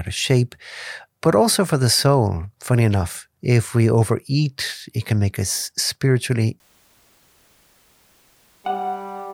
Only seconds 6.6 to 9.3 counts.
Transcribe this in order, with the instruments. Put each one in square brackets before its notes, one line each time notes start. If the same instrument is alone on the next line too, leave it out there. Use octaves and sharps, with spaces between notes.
[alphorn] G3 [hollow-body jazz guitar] F#5